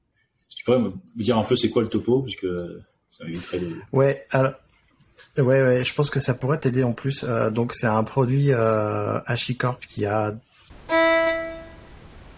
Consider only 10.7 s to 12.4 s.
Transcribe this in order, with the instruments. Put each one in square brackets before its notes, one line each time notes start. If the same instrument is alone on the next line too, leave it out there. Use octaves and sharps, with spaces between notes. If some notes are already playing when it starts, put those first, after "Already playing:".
[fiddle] E4